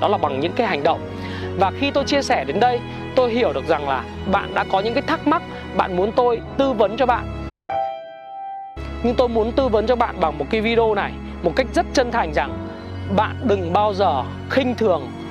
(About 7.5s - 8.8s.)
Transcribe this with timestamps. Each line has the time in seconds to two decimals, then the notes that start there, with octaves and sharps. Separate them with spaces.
7.69 E5 G5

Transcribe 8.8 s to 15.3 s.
Nhưng tôi muốn tư vấn cho bạn bằng một cái video này, một cách rất chân thành rằng bạn đừng bao giờ khinh thường